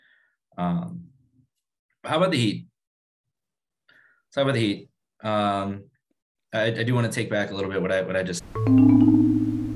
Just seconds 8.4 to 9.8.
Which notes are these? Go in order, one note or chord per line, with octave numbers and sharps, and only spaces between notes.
A2
C4
D4
B3
D#4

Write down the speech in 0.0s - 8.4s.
Um, how about the Heat? Let's talk about the Heat. Um, I, I, do want to take back a little bit what I what I just